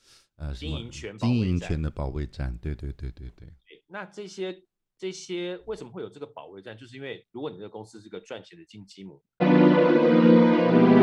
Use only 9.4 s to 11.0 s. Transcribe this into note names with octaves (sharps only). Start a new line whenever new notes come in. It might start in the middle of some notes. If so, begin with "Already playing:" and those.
Already playing: D#3 F#3 B3 D4 F4 B4
F3 A#3 D#4
B2 G#3 B3 E4 G4